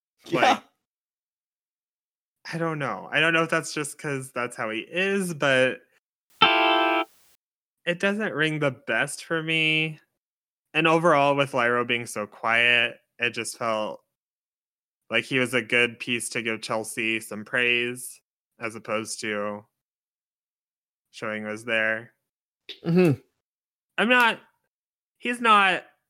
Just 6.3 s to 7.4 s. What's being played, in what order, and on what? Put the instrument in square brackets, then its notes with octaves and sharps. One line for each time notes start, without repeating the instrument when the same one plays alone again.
[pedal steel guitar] E4 F4 G4 A4